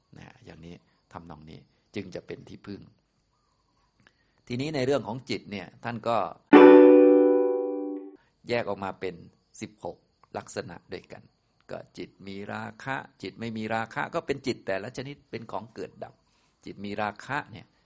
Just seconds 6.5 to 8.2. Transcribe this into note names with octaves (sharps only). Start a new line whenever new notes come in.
D4 F#4 G4 A4 B4